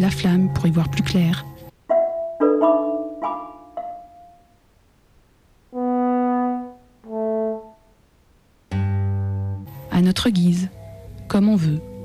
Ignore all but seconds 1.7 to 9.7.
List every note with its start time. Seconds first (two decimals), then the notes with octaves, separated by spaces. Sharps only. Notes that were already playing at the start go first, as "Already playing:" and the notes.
1.89 F4 E5 F#5
2.40 D4 F4 A4 B4 D5
2.61 D#4 E5 B5 D6
3.22 F4 F5 G#5 B5 D6
3.77 F5
5.75 B3
7.07 A3
8.71 G2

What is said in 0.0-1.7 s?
la flamme pour y voir plus clair,